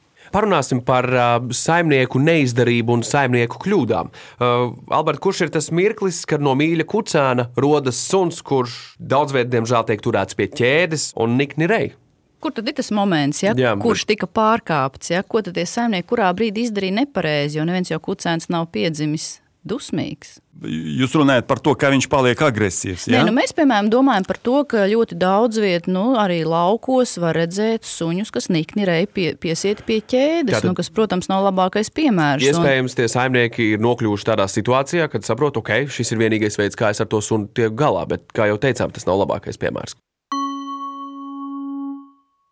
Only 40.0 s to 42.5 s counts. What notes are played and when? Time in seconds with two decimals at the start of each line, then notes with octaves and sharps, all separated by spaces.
40.32 C#4 C#6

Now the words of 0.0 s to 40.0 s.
Parunāsim par uh, saimnieku neizdarību un saimnieku kļūdām. Uh, Alberts, kurš ir tas mirklis, kad no mīļa kucēna rodas suns, kurš daudzviet, diemžēl, tiek turēts pie ķēdes un nikni rei? Kur tad ir tas moments, ja, Jā, kurš bet... tika pārkāpts? Ja? Ko tad tie saimnieki kurā brīdī izdarīja nepareizi, jo neviens jau kucēns nav piedzimis dusmīgs. Jūs runājat par to, kā viņš paliek agresīvs. Ja? Nē, nu mēs, piemēram, domājam par to, ka ļoti daudz vietā, nu, arī laukos var redzēt suņus, kas nikni rei pie, piesiet pie ķēdes, Tātad, nu, kas, protams, nav labākais piemērs. Iespējams, un... tie saimnieki ir nokļuvuši tādā situācijā, kad saprot, ok, šis ir vienīgais veids, kā es ar to sunu tieku galā, bet, kā jau teicām, tas nav labākais piemērs.